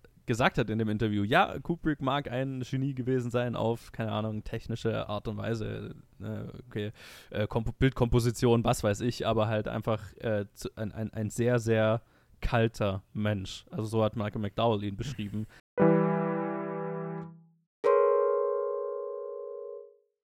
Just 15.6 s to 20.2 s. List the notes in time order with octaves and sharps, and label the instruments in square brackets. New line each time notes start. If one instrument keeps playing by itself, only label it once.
[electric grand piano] E3 G3 B4
[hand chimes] G#4 A#4 B4 C#5 C6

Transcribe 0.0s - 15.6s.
gesagt hat in dem Interview. Ja, Kubrick mag ein Genie gewesen sein auf, keine Ahnung, technische Art und Weise. Äh, okay, äh, Komp Bildkomposition, was weiß ich, aber halt einfach äh, ein, ein, ein sehr, sehr kalter Mensch. Also so hat Michael McDowell ihn beschrieben.